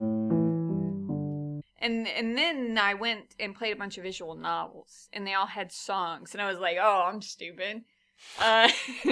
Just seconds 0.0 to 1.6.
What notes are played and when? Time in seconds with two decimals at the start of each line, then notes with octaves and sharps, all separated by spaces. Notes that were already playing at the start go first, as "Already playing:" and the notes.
Already playing: A2
0.30 E3
0.69 G2
1.09 D3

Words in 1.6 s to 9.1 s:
And and then I went and played a bunch of visual novels, and they all had songs, and I was like, oh, I'm stupid. Uh,